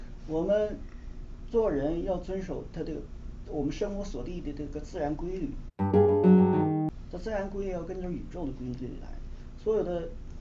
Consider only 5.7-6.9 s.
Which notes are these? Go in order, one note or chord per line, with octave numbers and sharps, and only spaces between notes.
G2
G2 G#4
G2
F#3
G2
D#3